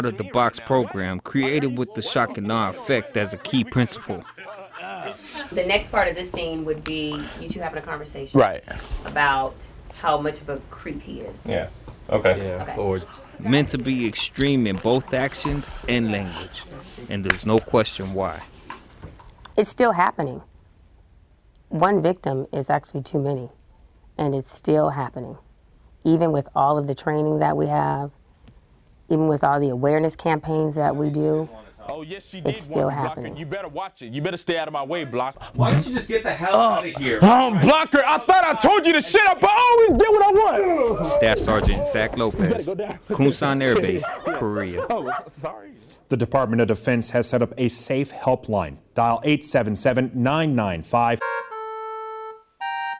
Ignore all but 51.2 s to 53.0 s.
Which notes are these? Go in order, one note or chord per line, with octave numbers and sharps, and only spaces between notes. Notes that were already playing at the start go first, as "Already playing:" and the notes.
A#4 C5 C#5
A4
G5 A#5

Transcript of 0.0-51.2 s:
of the box program created with the shock and awe effect as a key principle. The next part of this scene would be you two having a conversation Right. about how much of a creep he is. Yeah. Okay. Yeah. Okay. Meant to be extreme in both actions and language, and there's no question why. It's still happening. One victim is actually too many, and it's still happening. Even with all of the training that we have, even with all the awareness campaigns that we do, Oh yes, she did. It's still warn me, Blocker. happening. You better watch it. You better stay out of my way, Block. Why don't you just get the hell out of here? Um, Blocker, I thought I told you to shut up, but I always get what I want. Staff Sergeant Zach Lopez, Kunsan Air Base, Korea. Oh, sorry. The Department of Defense has set up a safe helpline. Dial 877 995